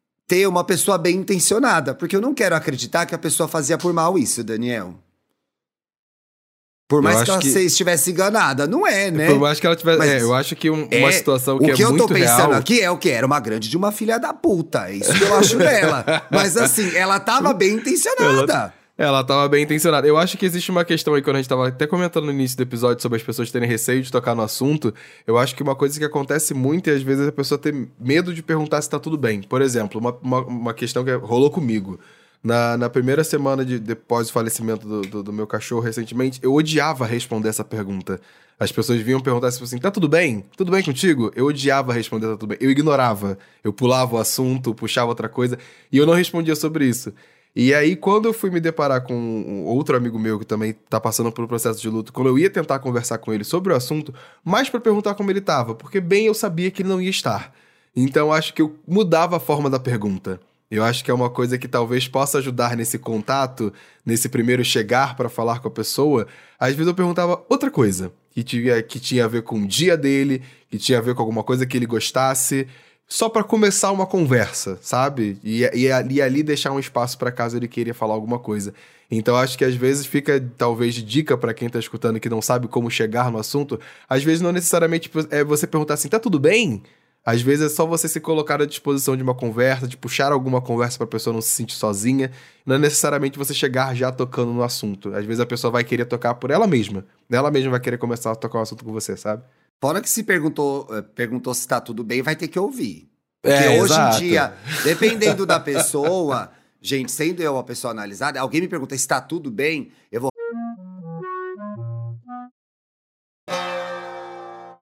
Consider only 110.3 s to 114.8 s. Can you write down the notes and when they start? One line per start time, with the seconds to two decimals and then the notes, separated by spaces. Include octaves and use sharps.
110.38 A#4
110.52 A#3
110.76 F#3
111.00 E3
111.20 F#4
111.57 G#3
111.76 A#2
112.26 B3
113.48 A#2 F3 C4